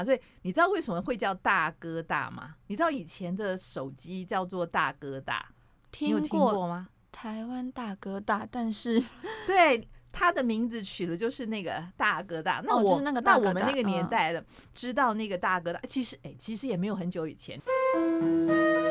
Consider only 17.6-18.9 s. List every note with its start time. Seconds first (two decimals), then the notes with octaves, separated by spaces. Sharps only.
17.66 B4 C5
17.93 E4
18.21 E3
18.48 E3 D#5
18.75 B4